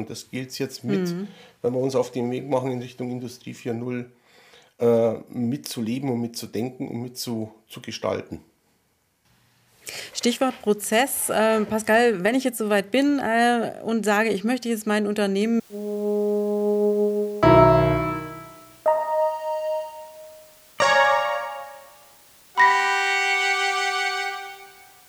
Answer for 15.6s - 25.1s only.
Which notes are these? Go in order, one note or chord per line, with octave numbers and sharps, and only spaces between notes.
G#3
B1 D#3 E4 A#5
D#5 A#5
C#5 D5 F5 G#5 A#5
G4 F#5 B5 A#6 B6